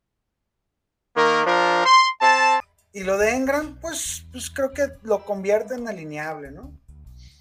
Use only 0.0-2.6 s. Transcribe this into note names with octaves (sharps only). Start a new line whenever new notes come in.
D#3 A#3 A#4
F3 D4 A#4
C6
C4 A5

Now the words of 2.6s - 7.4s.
y lo de Engram, pues, pues creo que lo convierte en alineable, ¿no?